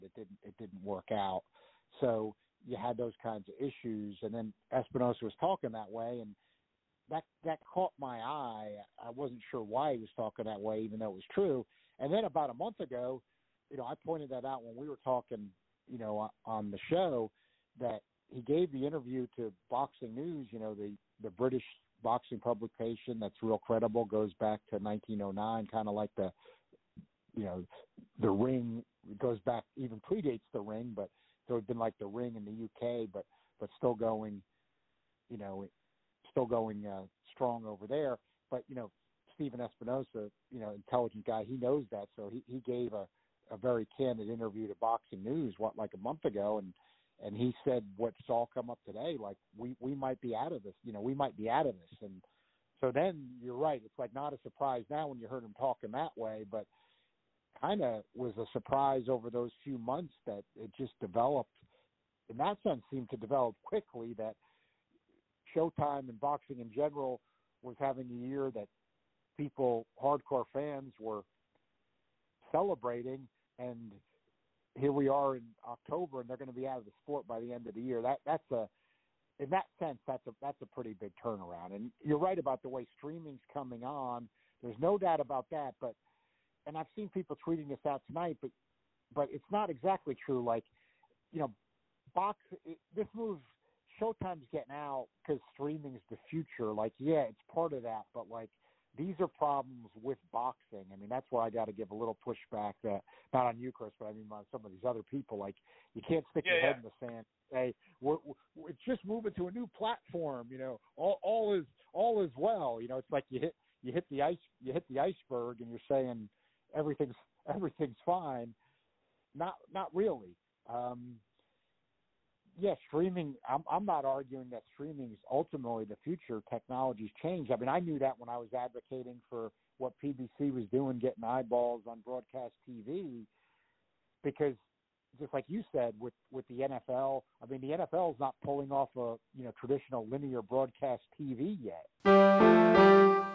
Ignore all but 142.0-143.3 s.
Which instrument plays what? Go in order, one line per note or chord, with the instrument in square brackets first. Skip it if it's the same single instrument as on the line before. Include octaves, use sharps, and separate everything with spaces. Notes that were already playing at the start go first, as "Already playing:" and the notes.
[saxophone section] G3 [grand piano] G4
[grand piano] F3 [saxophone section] A3
[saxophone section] G3 [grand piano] G4